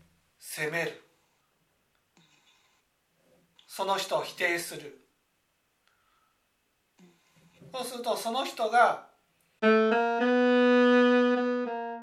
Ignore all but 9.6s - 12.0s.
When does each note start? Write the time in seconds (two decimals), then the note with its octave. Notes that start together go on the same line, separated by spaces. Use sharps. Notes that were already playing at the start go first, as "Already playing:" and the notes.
9.63 A3
9.91 A#3
10.21 B3
11.36 B3
11.66 A#3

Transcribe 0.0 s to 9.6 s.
責める。その人を否定する。そうするとその人が